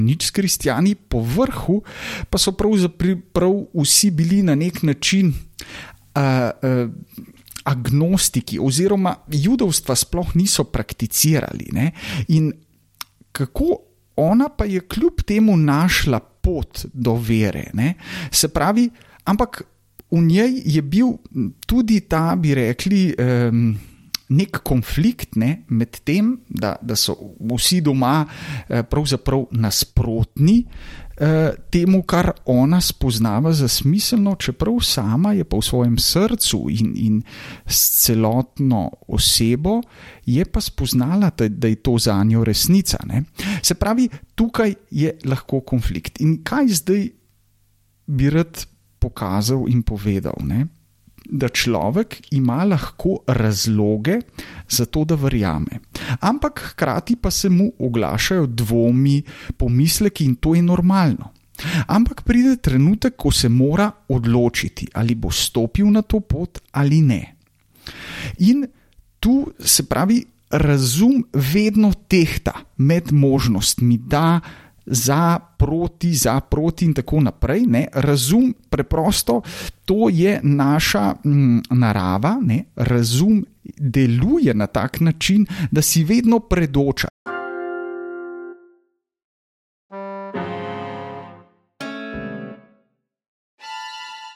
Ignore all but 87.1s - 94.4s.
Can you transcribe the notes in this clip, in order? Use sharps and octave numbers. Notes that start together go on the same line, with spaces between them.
C3 F4 G4 F5
G3
F2 G#2 C#3 F3 F#3 G#3 C4
A3 C#4
C3 D#3 G3 G#3 B3
A5 B5 F6